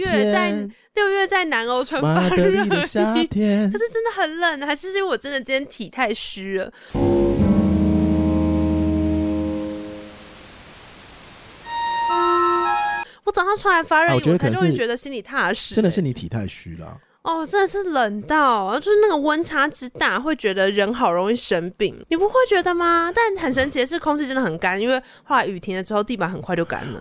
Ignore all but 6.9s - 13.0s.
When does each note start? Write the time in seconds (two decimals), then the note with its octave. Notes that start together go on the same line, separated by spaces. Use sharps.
6.94 G1 C#2
7.39 E2 G#2 G3 A3
11.67 A#5
12.09 F4 E6
12.64 G#5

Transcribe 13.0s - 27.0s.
我早上穿完发热衣，我才终于觉得心里踏实。真的是你体太虚了。哦，真的是冷到，就是那个温差之大，会觉得人好容易生病。你不会觉得吗？但很神奇的是，空气真的很干，因为后来雨停了之后，地板很快就干了。